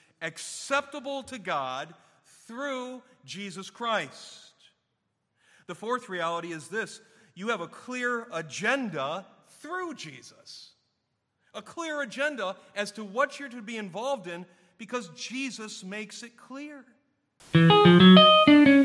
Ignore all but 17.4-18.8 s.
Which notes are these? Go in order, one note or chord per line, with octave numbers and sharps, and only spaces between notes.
E3
G#4
F3
F#3
D#5
D4
C#4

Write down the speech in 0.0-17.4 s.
acceptable to God through Jesus Christ. The fourth reality is this you have a clear agenda through Jesus. A clear agenda as to what you're to be involved in because Jesus makes it clear.